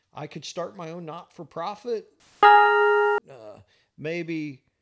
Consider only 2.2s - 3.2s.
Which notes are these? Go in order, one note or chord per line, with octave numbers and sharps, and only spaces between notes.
G#4 A#5 F6 A#6 F7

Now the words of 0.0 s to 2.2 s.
I could start my own not for profit.